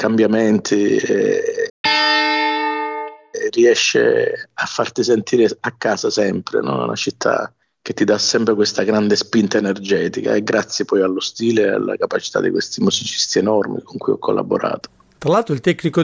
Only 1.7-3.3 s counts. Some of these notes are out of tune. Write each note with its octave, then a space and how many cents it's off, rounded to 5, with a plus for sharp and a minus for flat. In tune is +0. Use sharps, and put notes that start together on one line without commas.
D#4 -35 A4 +0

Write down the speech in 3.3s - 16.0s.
riesce a farti sentire a casa sempre, no? una città che ti dà sempre questa grande spinta energetica e grazie poi allo stile e alla capacità di questi musicisti enormi con cui ho collaborato. Tra l'altro il tecnico